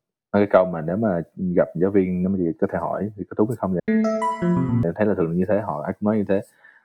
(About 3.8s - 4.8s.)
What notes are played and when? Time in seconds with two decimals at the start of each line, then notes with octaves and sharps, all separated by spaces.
3.88 A3
4.04 E5
4.22 B5
4.42 F3
4.56 C3
4.69 A#2